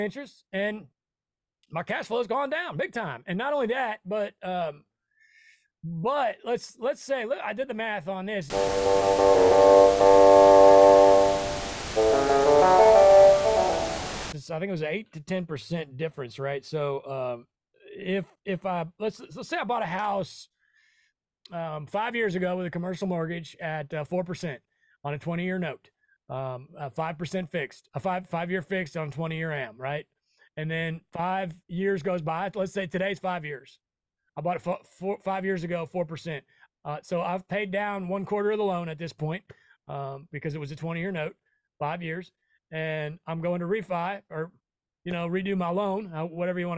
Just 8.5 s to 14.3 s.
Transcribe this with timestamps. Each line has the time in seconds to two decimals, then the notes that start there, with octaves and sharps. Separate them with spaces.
8.53 G2
8.69 G2
8.85 G2
9.01 G2
9.18 G2
9.34 F#2
9.51 G2
10.00 G2
11.96 A2
12.13 C#3
12.29 C#3
12.45 D3
12.62 F#3
12.78 A3
12.95 G3
13.44 A3
13.56 F#3
13.68 E3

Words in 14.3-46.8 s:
It's, I think it was eight to 10% difference, right? So, um, if, if I, let's, let's say I bought a house, um, five years ago with a commercial mortgage at uh, 4% on a 20 year note, um, uh, 5% fixed, a five, five year fixed on 20 year AM, right? And then five years goes by. Let's say today's five years. I bought it four, four, five years ago, 4%. Uh, so I've paid down one quarter of the loan at this point um, because it was a 20 year note, five years. And I'm going to refi or, you know, redo my loan, uh, whatever you want